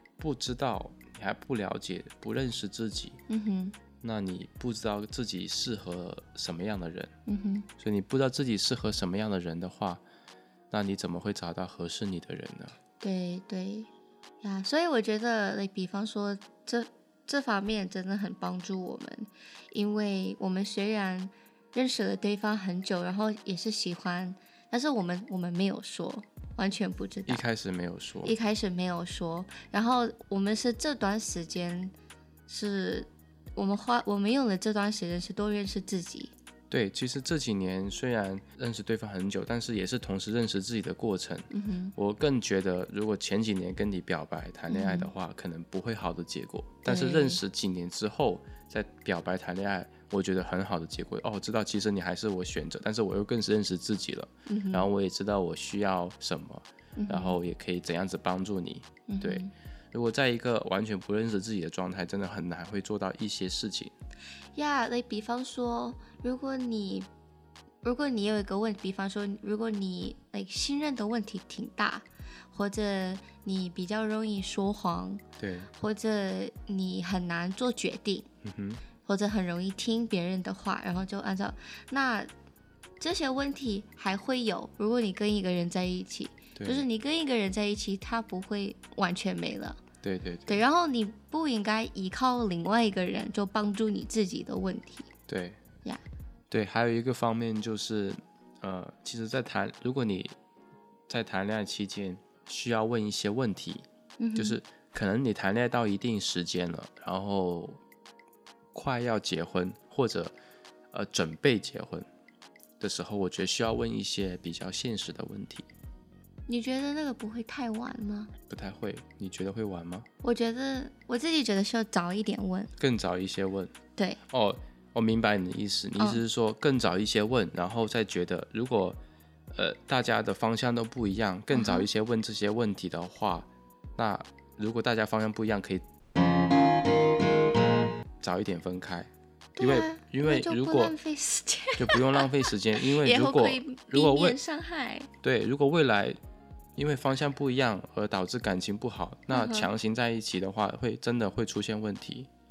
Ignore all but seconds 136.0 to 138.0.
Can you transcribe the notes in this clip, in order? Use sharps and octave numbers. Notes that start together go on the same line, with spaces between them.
F2 C#3 F3 C#4
D#3 C#4 F4
D#3 C#4 F4
D#3 G#3 F4
A#2 F3 G#3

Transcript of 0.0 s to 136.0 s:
不知道，你还不了解、不认识自己，嗯哼，那你不知道自己适合什么样的人。嗯哼，所以你不知道自己适合什么样的人的话，那你怎么会找到合适你的人呢？对对呀，所以我觉得比方说这这方面真的很帮助我们，因为我们虽然认识了对方很久，然后也是喜欢，但是我们我们没有说，完全不知道，一开始没有说，一开始没有说，然后我们是这段时间是我们花我们用了这段时间是多认识自己，对，其实这几年虽然认识对方很久，但是也是同时认识自己的过程。嗯哼，我更觉得，如果前几年跟你表白谈恋爱的话，可能不会好的结果。但是认识几年之后再表白谈恋爱，我觉得很好的结果。哦，知道其实你还是我选择，但是我又更是认识自己了。嗯，然后我也知道我需要什么，然后也可以怎样子帮助你。嗯对，如果在一个完全不认识自己的状态，真的很难会做到一些事情。呀，那比方说，如果你 如果你有一个问，比方说，如果你 like 信任的问题挺大，或者你比较容易说谎，对，或者你很难做决定，嗯哼，或者很容易听别人的话，然后就按照那这些问题还会有。如果你跟一个人在一起，就是你跟一个人在一起，他不会完全没了。对对对对，然后你不应该依靠另外一个人就帮助你自己的问题。对呀对，还有一个方面就是，呃，其实，在谈如果你在谈恋爱期间需要问一些问题，嗯，就是可能你谈恋爱到一定时间了，然后快要结婚或者呃准备结婚的时候，我觉得需要问一些比较现实的问题。你觉得那个不会太晚吗？不太会，你觉得会晚吗？我觉得我自己觉得需要早一点问。更早一些问对，哦，我明白你的意思，你意思是说更早一些问，然后再觉得如果呃大家的方向都不一样，更早一些问这些问题的话，那如果大家方向不一样，可以